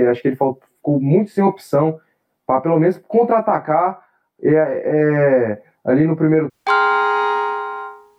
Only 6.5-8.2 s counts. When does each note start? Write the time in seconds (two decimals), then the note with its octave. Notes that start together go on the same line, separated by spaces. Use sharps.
6.67 G#4 G5 A#5 C6 F6